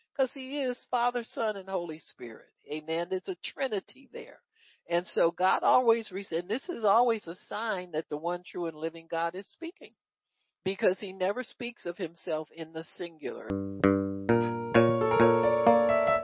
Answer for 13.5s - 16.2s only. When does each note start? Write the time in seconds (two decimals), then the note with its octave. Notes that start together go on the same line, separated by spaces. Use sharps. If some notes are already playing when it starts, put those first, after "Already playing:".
Already playing: G2
13.84 G2
14.29 A#2 A#4
14.74 A#2 C#5
15.01 A4
15.11 A#4
15.20 A#2 C#5
15.43 D5
15.67 A#3 D5
15.89 E5
16.07 E5